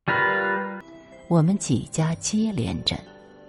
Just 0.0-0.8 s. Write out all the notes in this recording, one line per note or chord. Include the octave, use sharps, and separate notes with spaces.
G3 F4 A#4 B4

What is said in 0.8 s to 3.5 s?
我们几家接连着。